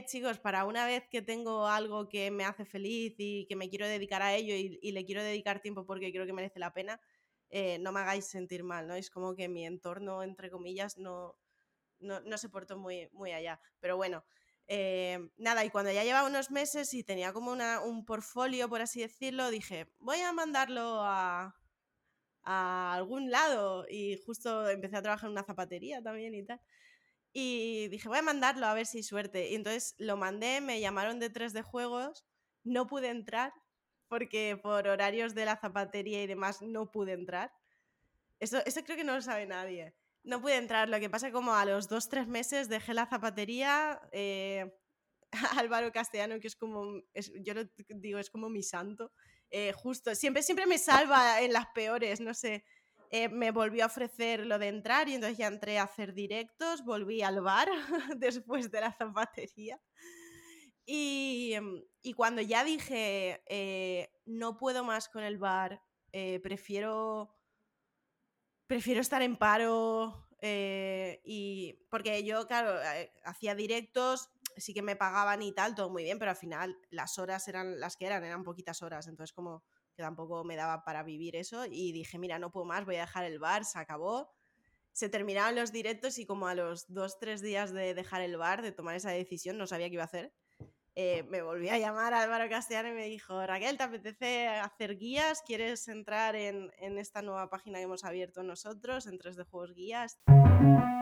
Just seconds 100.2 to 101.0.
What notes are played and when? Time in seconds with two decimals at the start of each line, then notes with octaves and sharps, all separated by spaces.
100.28 C#3
100.45 F#2 B3
100.61 C#3 C#4
100.78 B3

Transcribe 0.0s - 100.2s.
chicos, para una vez que tengo algo que me hace feliz y que me quiero dedicar a ello y, le quiero dedicar tiempo porque creo que merece la pena, eh, no me hagáis sentir mal, ¿no? Es como que mi entorno, entre comillas, no, no, se portó muy, muy allá. Pero bueno, eh, nada, y cuando ya llevaba unos meses y tenía como una, un portfolio, por así decirlo, dije, voy a mandarlo a, a algún lado. Y justo empecé a trabajar en una zapatería también y tal. Y dije, voy a mandarlo a ver si hay suerte. Y entonces lo mandé, me llamaron de tres de juegos, no pude entrar porque por horarios de la zapatería y demás no pude entrar. Eso, eso creo que no lo sabe nadie. No pude entrar, lo que pasa como a los dos, tres meses dejé la zapatería. Eh, Álvaro Castellano, que es como, yo lo digo, es como mi santo. Eh, justo, siempre, siempre me salva en las peores, no sé. Eh, me volvió a ofrecer lo de entrar y entonces ya entré a hacer directos, volví al bar después de la zapatería. Y, cuando ya dije, eh, no puedo más con el bar, prefiero, prefiero estar en paro, y porque yo, claro, hacía directos, sí que me pagaban y tal, todo muy bien, pero al final las horas eran las que eran, eran poquitas horas, entonces como que tampoco me daba para vivir eso y dije, mira, no puedo más, voy a dejar el bar, se acabó. Se terminaron los directos y como a los dos, tres días de dejar el bar, de tomar esa decisión, no sabía qué iba a hacer. Eh, me volví a llamar a Álvaro Castellano y me dijo, Raquel, ¿te apetece hacer guías? ¿Quieres entrar en, en esta nueva página que hemos abierto nosotros, en 3D Juegos Guías,